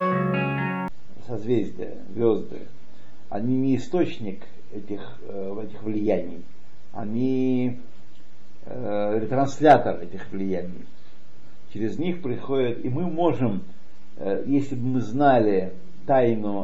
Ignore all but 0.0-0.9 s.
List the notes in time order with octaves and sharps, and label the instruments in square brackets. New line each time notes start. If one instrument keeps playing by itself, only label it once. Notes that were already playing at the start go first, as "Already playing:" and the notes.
Already playing: [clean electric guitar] F#3 [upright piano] C#5
[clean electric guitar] C#2
C#4
F#3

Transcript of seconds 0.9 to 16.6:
созвездия, звезды, они не источник этих, э, этих влияний, они э, ретранслятор этих влияний. Через них приходят, и мы можем, э, если бы мы знали тайну